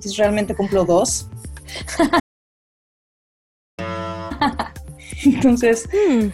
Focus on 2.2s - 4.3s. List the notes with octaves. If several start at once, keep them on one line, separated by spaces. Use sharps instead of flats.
F#2 A2 F3 F#3